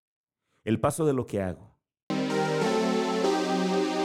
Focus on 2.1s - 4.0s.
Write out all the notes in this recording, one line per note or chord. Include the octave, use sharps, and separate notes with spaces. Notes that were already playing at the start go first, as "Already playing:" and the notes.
Already playing: D#3 G3 C4
A#4
F#3 A3 C4 A4
F#3 C4 D#4 G4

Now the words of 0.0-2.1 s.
El paso de lo que hago